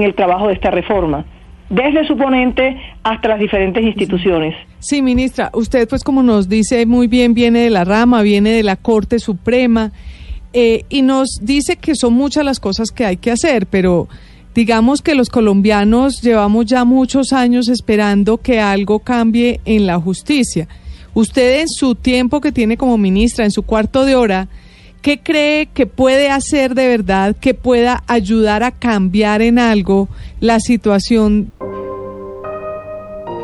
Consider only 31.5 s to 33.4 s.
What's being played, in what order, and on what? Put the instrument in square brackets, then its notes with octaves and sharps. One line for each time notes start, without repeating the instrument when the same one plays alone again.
[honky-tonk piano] G2 G3 C5 C6
D#5 D#6
A#2 F3 A#4 A#5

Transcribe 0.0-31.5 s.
el trabajo de esta reforma, desde su ponente hasta las diferentes instituciones. Sí, ministra, usted pues como nos dice muy bien, viene de la rama, viene de la Corte Suprema eh, y nos dice que son muchas las cosas que hay que hacer, pero digamos que los colombianos llevamos ya muchos años esperando que algo cambie en la justicia. Usted en su tiempo que tiene como ministra, en su cuarto de hora, ¿qué cree que puede hacer de verdad que pueda ayudar a cambiar en algo la situación